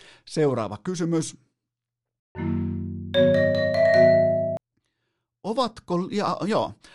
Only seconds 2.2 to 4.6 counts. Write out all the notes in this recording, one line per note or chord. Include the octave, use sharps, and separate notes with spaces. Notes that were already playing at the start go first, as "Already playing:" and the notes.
F#2 D#3 F#3 A#3 E4
G#2 D#3 F#3 B3 F#4 C#5
D#5
D#5
E5
D#5
G#2 D#3 F#3 B3 F#4 E5